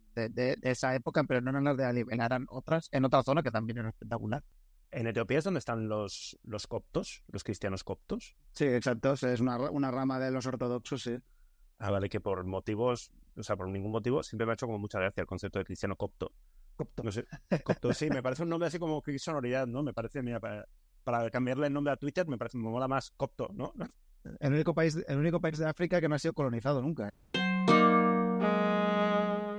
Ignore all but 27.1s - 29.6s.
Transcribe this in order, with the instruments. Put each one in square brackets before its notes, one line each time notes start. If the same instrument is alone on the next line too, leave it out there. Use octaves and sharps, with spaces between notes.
[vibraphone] F#3 F#5 [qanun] C5
[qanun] A#3 D#4 D5
[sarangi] G#3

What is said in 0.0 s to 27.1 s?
de, de, de esa época, pero no eran las de Ali, eran otras en otra zona que también era espectacular. ¿En Etiopía es donde están los, los coptos, los cristianos coptos? Sí, exacto, es una, una rama de los ortodoxos, sí. Ah, vale, que por motivos, o sea, por ningún motivo, siempre me ha hecho como mucha gracia el concepto de cristiano copto. Copto. No sé, copto, sí, me parece un nombre así como que sonoridad, ¿no? Me parece, mira, para, para cambiarle el nombre a Twitter me parece, me mola más copto, ¿no? El único país, el único país de África que no ha sido colonizado nunca.